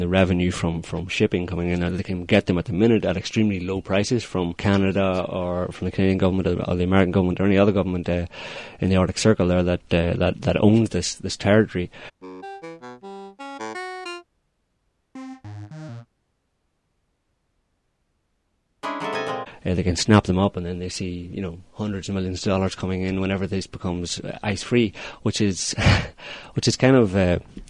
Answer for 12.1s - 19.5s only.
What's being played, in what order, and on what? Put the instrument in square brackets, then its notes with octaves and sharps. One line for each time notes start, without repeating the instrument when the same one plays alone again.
[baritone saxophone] F#2
G4
E3
B2
G3
C#4
A2
F#4
F4
[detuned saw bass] C4
G#2
D#3
A#2
[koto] G#3 C#4 D4 E4 G#4
F#3 G#3 A4 E5
C3 A4 D#5 G#5
A#2 G#3 C4